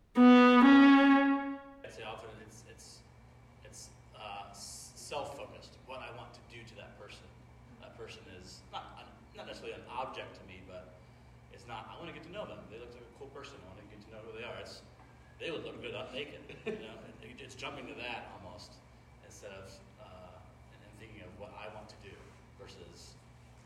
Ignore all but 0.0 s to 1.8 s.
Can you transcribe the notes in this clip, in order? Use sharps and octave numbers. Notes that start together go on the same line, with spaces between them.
B3
C#4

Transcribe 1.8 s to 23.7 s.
I'd say often it's it's it's uh, self-focused. What I want to do to that person. That person is not not necessarily an object to me, but it's not. I want to get to know them. They look like a cool person. I want to get to know who they are. It's they would look good up naked. You know, it's jumping to that almost instead of uh, and, and thinking of what I want to do versus